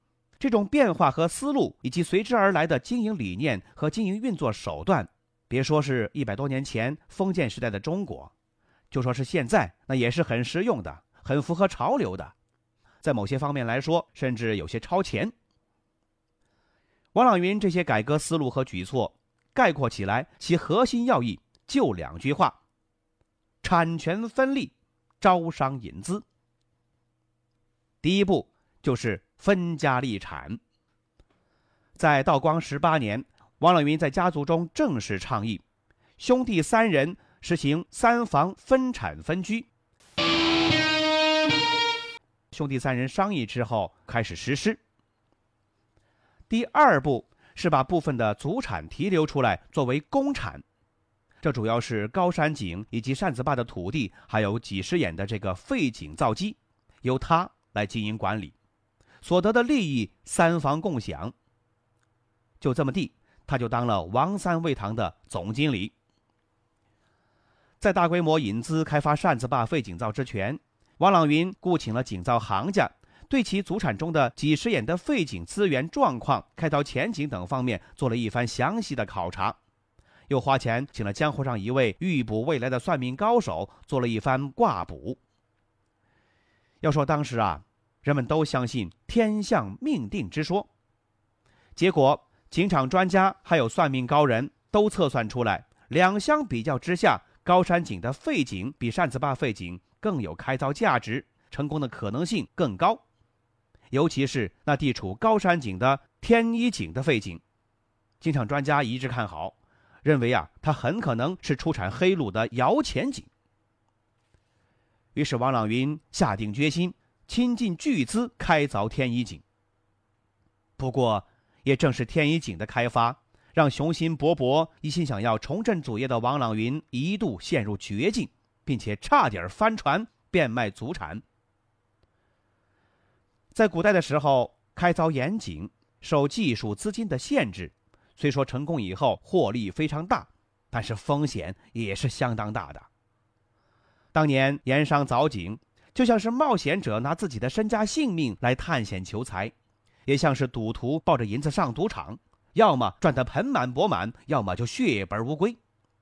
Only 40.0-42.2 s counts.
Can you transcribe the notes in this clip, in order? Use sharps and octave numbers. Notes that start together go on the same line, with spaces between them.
E3 D5
D#4
A#4 A#5